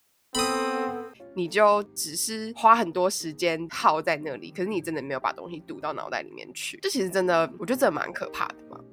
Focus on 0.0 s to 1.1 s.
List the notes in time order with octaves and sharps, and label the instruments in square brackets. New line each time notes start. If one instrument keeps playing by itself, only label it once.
[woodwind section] B3 [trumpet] C4 [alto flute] A4 [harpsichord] B5 D#6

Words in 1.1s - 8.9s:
你就只是花很多时间耗在那里，可是你真的没有把东西读到脑袋里面去。这其实真的，我觉得这蛮可怕的嘛。